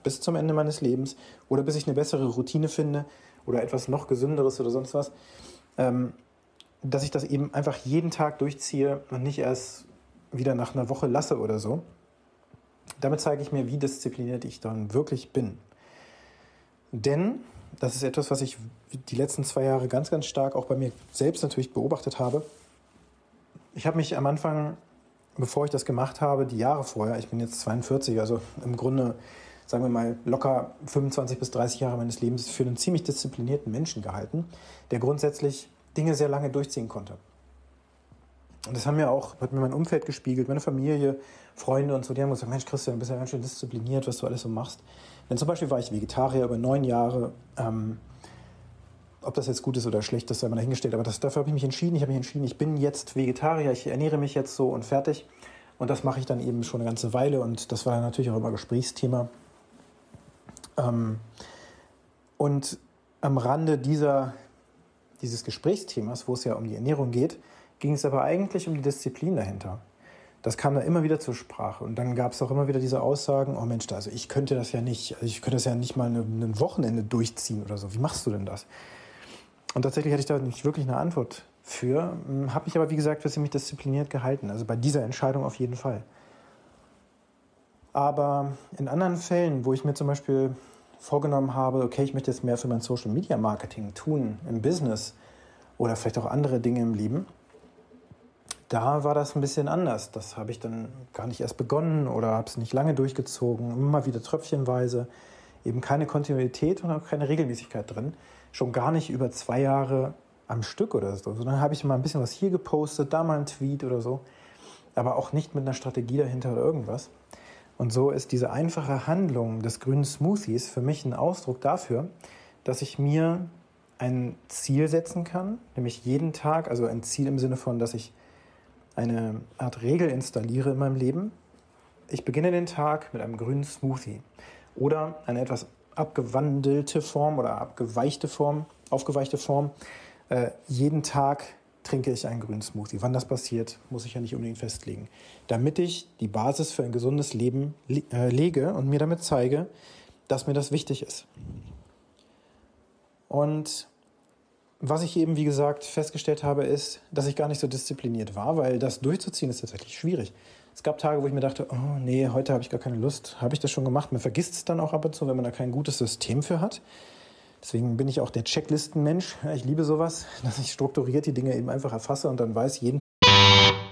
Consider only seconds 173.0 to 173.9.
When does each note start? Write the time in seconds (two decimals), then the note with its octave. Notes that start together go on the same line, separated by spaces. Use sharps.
173.23 G4 B4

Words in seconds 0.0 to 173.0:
bis zum Ende meines Lebens oder bis ich eine bessere Routine finde oder etwas noch gesünderes oder sonst was, ähm, dass ich das eben einfach jeden Tag durchziehe und nicht erst wieder nach einer Woche lasse oder so. Damit zeige ich mir, wie diszipliniert ich dann wirklich bin. Denn das ist etwas, was ich die letzten zwei Jahre ganz, ganz stark auch bei mir selbst natürlich beobachtet habe. Ich habe mich am Anfang, bevor ich das gemacht habe, die Jahre vorher, ich bin jetzt 42, also im Grunde, sagen wir mal, locker 25 bis 30 Jahre meines Lebens für einen ziemlich disziplinierten Menschen gehalten, der grundsätzlich Dinge sehr lange durchziehen konnte. Und das haben mir auch, hat mir mein Umfeld gespiegelt, meine Familie, Freunde und so, die haben gesagt, Mensch Christian, du bist ja ganz schön diszipliniert, was du alles so machst. Denn zum Beispiel war ich Vegetarier über neun Jahre. Ähm, ob das jetzt gut ist oder schlecht, das sei mal dahingestellt. Aber das, dafür habe ich mich entschieden. Ich habe mich entschieden, ich bin jetzt Vegetarier, ich ernähre mich jetzt so und fertig. Und das mache ich dann eben schon eine ganze Weile. Und das war natürlich auch immer Gesprächsthema. Ähm, und am Rande dieser dieses Gesprächsthemas, wo es ja um die Ernährung geht, ging es aber eigentlich um die Disziplin dahinter. Das kam da immer wieder zur Sprache. Und dann gab es auch immer wieder diese Aussagen, oh Mensch, also ich könnte das ja nicht, also ich könnte das ja nicht mal ein Wochenende durchziehen oder so. Wie machst du denn das? Und tatsächlich hatte ich da nicht wirklich eine Antwort für, hm, habe mich aber, wie gesagt, ziemlich diszipliniert gehalten. Also bei dieser Entscheidung auf jeden Fall. Aber in anderen Fällen, wo ich mir zum Beispiel vorgenommen habe, okay, ich möchte jetzt mehr für mein Social Media Marketing tun im Business oder vielleicht auch andere Dinge im Leben, da war das ein bisschen anders. Das habe ich dann gar nicht erst begonnen oder habe es nicht lange durchgezogen, immer wieder tröpfchenweise, eben keine Kontinuität und auch keine Regelmäßigkeit drin, schon gar nicht über zwei Jahre am Stück oder so, sondern habe ich mal ein bisschen was hier gepostet, da mal ein Tweet oder so, aber auch nicht mit einer Strategie dahinter oder irgendwas. Und so ist diese einfache Handlung des grünen Smoothies für mich ein Ausdruck dafür, dass ich mir ein Ziel setzen kann, nämlich jeden Tag, also ein Ziel im Sinne von, dass ich eine Art Regel installiere in meinem Leben. Ich beginne den Tag mit einem grünen Smoothie oder eine etwas abgewandelte Form oder abgeweichte Form, aufgeweichte Form. Äh, jeden Tag trinke ich einen grünen Smoothie. Wann das passiert, muss ich ja nicht unbedingt festlegen. Damit ich die Basis für ein gesundes Leben le äh, lege und mir damit zeige, dass mir das wichtig ist. Und was ich eben, wie gesagt, festgestellt habe, ist, dass ich gar nicht so diszipliniert war, weil das durchzuziehen ist tatsächlich schwierig. Es gab Tage, wo ich mir dachte, oh nee, heute habe ich gar keine Lust. Habe ich das schon gemacht? Man vergisst es dann auch ab und zu, wenn man da kein gutes System für hat. Deswegen bin ich auch der Checklistenmensch. Ich liebe sowas, dass ich strukturiert die Dinge eben einfach erfasse und dann weiß, jeden